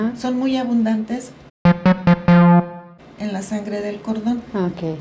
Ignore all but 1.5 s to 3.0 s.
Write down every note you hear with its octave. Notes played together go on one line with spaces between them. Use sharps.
F3
F#3
F3
F3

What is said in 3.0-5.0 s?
en la sangre del cordón, okay.